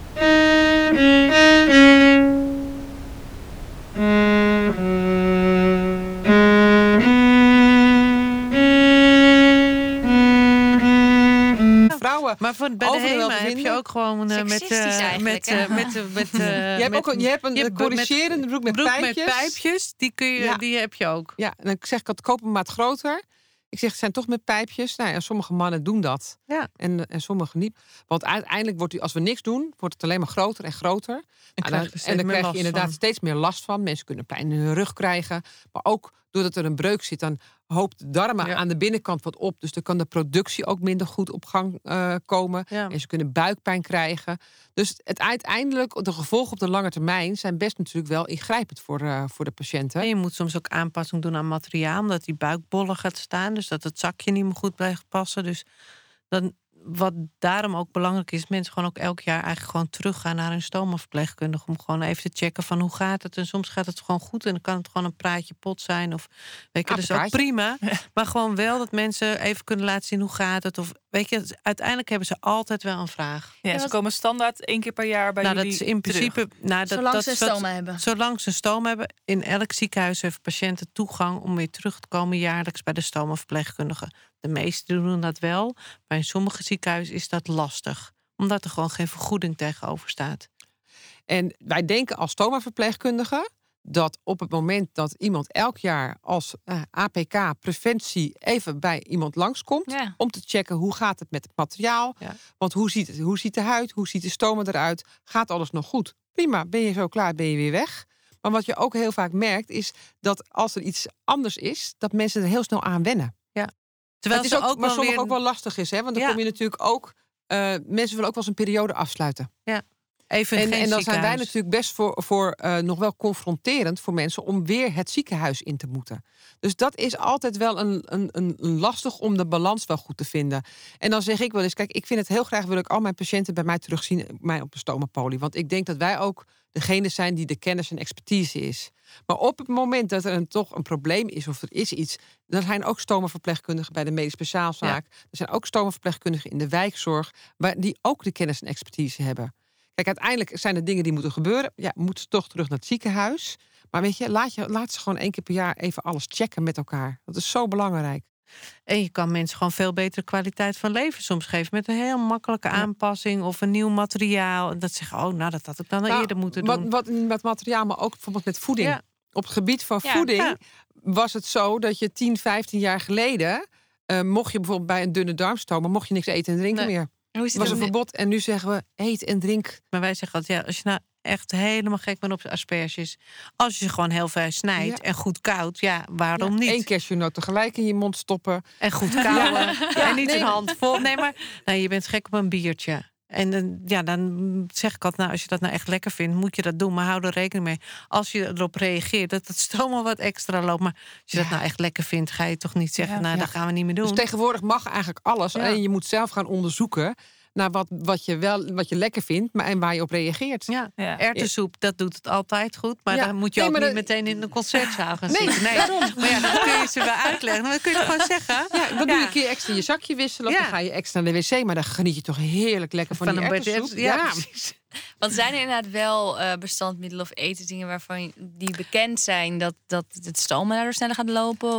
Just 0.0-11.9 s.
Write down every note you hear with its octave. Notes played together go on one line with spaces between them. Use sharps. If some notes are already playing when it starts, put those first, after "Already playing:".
D#4
C#4
D#4
C#4
G#3
F#3
G#3
B3
C#4
B3
B3
A3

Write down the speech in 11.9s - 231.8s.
de vrouwen. Maar voor, bij de Overal HEMA te heb je ook gewoon eh, met, eh, met, eh, met, met, eh, je hebt met- ook een, je hebt een je corrigerende broek met broek pijpjes. met pijpjes. Die, kun je, Ja. die heb je ook. Ja, en dan zeg ik, ik koop een maat groter. Ik zeg, het zijn toch met pijpjes. Nou ja, sommige mannen doen dat. Ja. En, en sommige niet. Want uiteindelijk wordt u, als we niks doen, wordt het alleen maar groter en groter. En, Nou, dan- en dan krijg je inderdaad van. steeds meer last van. Mensen kunnen pijn in hun rug krijgen. Maar ook doordat er een breuk zit, dan hoopt de darmen Ja. aan de binnenkant wat op. Dus dan kan de productie ook minder goed op gang eh, komen. Ja. En ze kunnen buikpijn krijgen. Dus het uiteindelijk, de gevolgen op de lange termijn zijn best natuurlijk wel ingrijpend voor, eh, voor de patiënten. En je moet soms ook aanpassing doen aan materiaal, omdat die buikbollen gaat staan. Dus dat het zakje niet meer goed blijft passen. Dus dan, wat daarom ook belangrijk is, mensen gewoon ook elk jaar eigenlijk gewoon teruggaan naar een stomaverpleegkundige. Om gewoon even te checken van hoe gaat het. En soms gaat het gewoon goed en dan kan het gewoon een praatje pot zijn. Of weet je, Ah, dat is ook prima. Maar gewoon wel dat mensen even kunnen laten zien hoe gaat het. Of weet je, uiteindelijk hebben ze altijd wel een vraag. Ja, Ja, ze komen standaard één keer per jaar bij nou, dat jullie is in terug. principe. Nou, dat, Zolang dat ze wat- stoma hebben. Zolang ze stoom hebben, in elk ziekenhuis heeft patiënten toegang om weer terug te komen jaarlijks bij de stomaverpleegkundige. De meesten doen dat wel, maar in sommige ziekenhuizen is dat lastig, omdat er gewoon geen vergoeding tegenover staat. En wij denken als stomaverpleegkundige dat op het moment dat iemand elk jaar als eh, APK preventie even bij iemand langskomt Ja. om te checken hoe gaat het met het materiaal, Ja. want hoe ziet het, hoe ziet de huid, hoe ziet de stoma eruit, gaat alles nog goed? Prima, ben je zo klaar, ben je weer weg. Maar wat je ook heel vaak merkt is dat als er iets anders is, dat mensen er heel snel aan wennen. Terwijl het is ook, ook maar weer... ook wel lastig is, hè? want dan Ja. kom je natuurlijk ook, eh, mensen willen ook wel eens een periode afsluiten. Ja. Even En, en dan zijn wij natuurlijk best voor, voor eh, nog wel confronterend voor mensen om weer het ziekenhuis in te moeten. Dus dat is altijd wel een, een, een, een lastig om de balans wel goed te vinden. En dan zeg ik wel eens, kijk, ik vind het heel graag, wil ik al mijn patiënten bij mij terugzien, mij op een stomapolie. Want ik denk dat wij ook degene zijn die de kennis en expertise is. Maar op het moment dat er een, toch een probleem is of er is iets, dan zijn ook stomaverpleegkundigen bij de medisch speciaalzaak. Er zijn ook stomaverpleegkundigen in de wijkzorg, waar, die ook de kennis en expertise hebben. Kijk, uiteindelijk zijn er dingen die moeten gebeuren. Ja, moeten ze toch terug naar het ziekenhuis. Maar weet je, laat, je, laat ze gewoon één keer per jaar even alles checken met elkaar. Dat is zo belangrijk. En je kan mensen gewoon veel betere kwaliteit van leven soms geven. Met een heel makkelijke aanpassing of een nieuw materiaal. En dat zeggen, oh, nou, dat had ik dan al Nou, eerder moeten wat, doen. Wat, met materiaal, maar ook bijvoorbeeld met voeding. Ja. Op het gebied van Ja, voeding was het zo dat je 10, 15 jaar geleden... eh, mocht je bijvoorbeeld bij een dunne darmstoma... mocht je niks eten en drinken Nee. meer. Het was een verbod en nu zeggen we eet en drink. Maar wij zeggen altijd, ja, als je nou echt helemaal gek bent op asperges. Als je ze gewoon heel veel snijdt Ja. en goed koudt, ja, waarom niet? Eén cashewnoot tegelijk in je mond stoppen. En goed kauwen. en niet nee. een hand vol. Nee, maar nou, je bent gek op een biertje. En dan, ja, dan zeg ik altijd, nou, als je dat nou echt lekker vindt, moet je dat doen. Maar hou er rekening mee. Als je erop reageert, dat het stoma wat extra loopt. Maar als je dat nou echt lekker vindt, ga je toch niet zeggen, Ja. nou, Ja. dat gaan we niet meer doen. Dus tegenwoordig mag eigenlijk alles. En je moet zelf gaan onderzoeken naar wat, wat, je wel, wat je lekker vindt maar, en waar je op reageert. ja. Dat doet het altijd goed. Maar Ja. dan moet je Nee, ook niet dat- meteen in de concertzaal gaan Nee, zitten. Nee, maar ja, dan kun je ze wel uitleggen. Maar dan kun je het gewoon zeggen. Ja, dan doe je Ja. een keer extra je zakje wisselen. Of Ja. dan ga je extra naar de wc. Maar dan geniet je toch heerlijk lekker van, Van die een erwtensoep. ja, precies. Want zijn er inderdaad wel eh, bestandmiddelen of etensdingen waarvan je- die bekend zijn dat, dat het daardoor sneller gaat lopen?